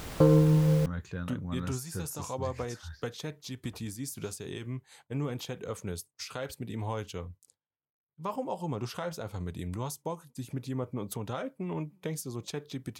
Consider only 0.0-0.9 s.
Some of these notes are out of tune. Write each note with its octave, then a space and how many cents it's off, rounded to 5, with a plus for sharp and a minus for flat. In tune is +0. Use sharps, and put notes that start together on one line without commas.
D#3 +0 A4 +40 C5 +0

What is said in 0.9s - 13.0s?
mal erklären. Du, du Das- siehst das doch aber bei, bei ChatGPT, siehst du das ja eben, wenn du einen Chat öffnest, schreibst mit ihm heute. Warum auch immer, du schreibst einfach mit ihm. Du hast Bock, dich mit jemandem zu unterhalten und denkst dir so, ChatGPT